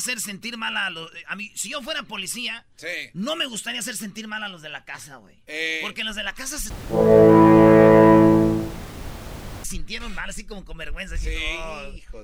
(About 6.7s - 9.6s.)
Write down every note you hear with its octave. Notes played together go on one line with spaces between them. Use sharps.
A2 E3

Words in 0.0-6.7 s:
hacer sentir mal a los... A mí, si yo fuera policía, Sí. no me gustaría hacer sentir mal a los de la casa, güey. Eh. Porque los de la casa se